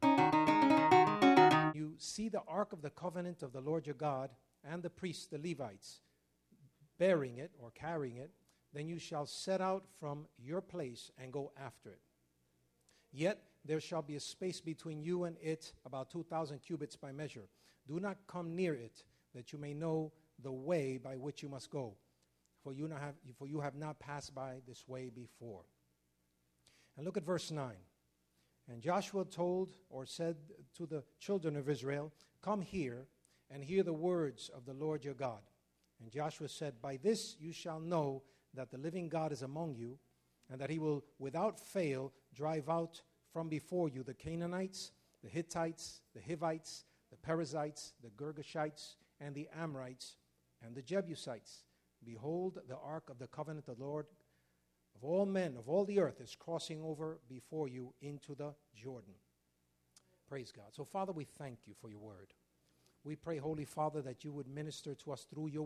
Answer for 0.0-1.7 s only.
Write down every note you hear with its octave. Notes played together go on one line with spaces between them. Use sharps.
C#4 D#4
D#3 F#4
D#3 D#4
G#3 D#4
C#4
D#4
D#3
D#3 F#4
G#3
C#4 F#4
D#3 F#4
D#3 D#4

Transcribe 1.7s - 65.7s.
you see the ark of the covenant of the Lord your God, and the priests, the Levites, bearing it or carrying it, then you shall set out from your place and go after it. Yet there shall be a space between you and it, about 2,000 cubits by measure. Do not come near it, that you may know the way by which you must go, for you, have, for you have not passed by this way before. And look at verse 9. And Joshua told or said to the children of Israel, Come here and hear the words of the Lord your God. And Joshua said, By this you shall know that the living God is among you, and that he will without fail drive out from before you the Canaanites, the Hittites, the Hivites, the Perizzites, the Girgashites, and the Amorites, and the Jebusites. Behold, the ark of the covenant of the Lord of all men, of all the earth, is crossing over before you into the Jordan. Praise God. So, Father, we thank you for your word. We pray, Holy Father, that you would minister to us through your